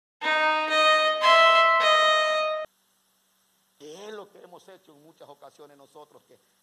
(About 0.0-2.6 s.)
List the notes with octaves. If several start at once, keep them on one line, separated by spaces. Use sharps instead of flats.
D#4
D#5
E5 C6
D#5